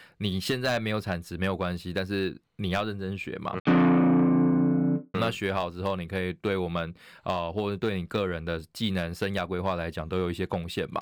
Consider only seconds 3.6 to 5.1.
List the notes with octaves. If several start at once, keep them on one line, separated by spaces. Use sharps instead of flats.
D3 F3 C4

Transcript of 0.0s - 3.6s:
你现在没有产值没有关系，但是你要认真学嘛。